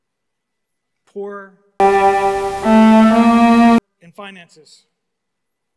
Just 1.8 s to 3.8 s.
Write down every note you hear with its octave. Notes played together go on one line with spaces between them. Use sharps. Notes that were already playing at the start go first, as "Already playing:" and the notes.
Already playing: G3
A3
A#3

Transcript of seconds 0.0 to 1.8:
poor